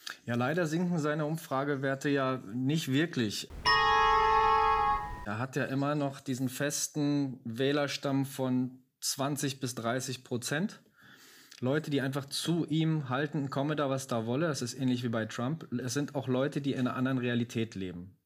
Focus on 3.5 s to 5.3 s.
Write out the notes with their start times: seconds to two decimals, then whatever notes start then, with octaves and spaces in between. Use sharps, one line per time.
3.66 G#4 A4 B5 C#6 A#6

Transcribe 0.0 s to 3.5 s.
Ja, leider sinken seine Umfragewerte ja nicht wirklich.